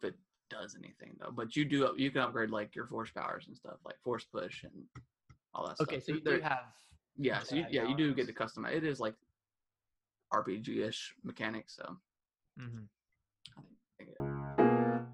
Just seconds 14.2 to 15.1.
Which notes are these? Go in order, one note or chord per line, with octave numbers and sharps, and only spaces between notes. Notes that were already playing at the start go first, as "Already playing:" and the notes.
Already playing: C#2
B2 A#3 F4 G#4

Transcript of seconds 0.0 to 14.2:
it does anything though, but you do. You can upgrade like your force powers and stuff, like force push and all that Okay, stuff. so you There- do have yeah, so you, Yeah, you do get to customize. It is like RPG ish mechanics. So, mm-hmm. i